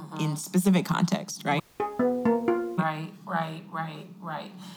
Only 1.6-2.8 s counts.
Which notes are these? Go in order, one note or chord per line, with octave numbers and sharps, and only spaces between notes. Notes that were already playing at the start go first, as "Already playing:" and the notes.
G#4
B3
A#3
F4